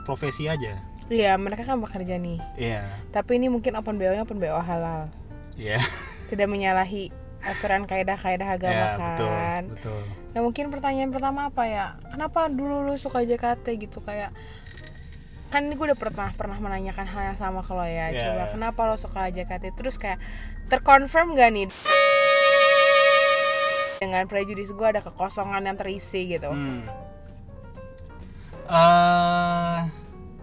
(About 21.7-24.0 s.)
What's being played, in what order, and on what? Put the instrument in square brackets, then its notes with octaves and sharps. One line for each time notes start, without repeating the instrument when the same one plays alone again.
[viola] C#5 D#5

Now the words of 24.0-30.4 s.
dengan prejudis gue ada kekosongan yang terisi gitu Hmm. Eh,